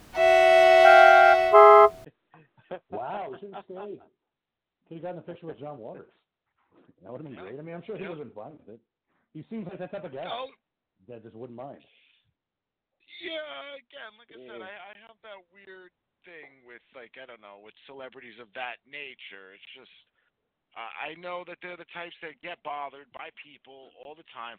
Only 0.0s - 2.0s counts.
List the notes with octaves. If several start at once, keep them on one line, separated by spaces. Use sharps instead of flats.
F#4 E5
F5 G5
G#4 E5 C6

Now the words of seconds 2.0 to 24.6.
Wow, we should have stayed. Could have gotten a picture with John Waters. That would have been great. I mean, I'm sure he would have been fine with it. He seems like that type of guy Oh, that just wouldn't mind. yeah. Again, like I said, I, I have that weird thing with like I don't know with celebrities of that nature. It's just. Uh, I know that they're the types that get bothered by people all the time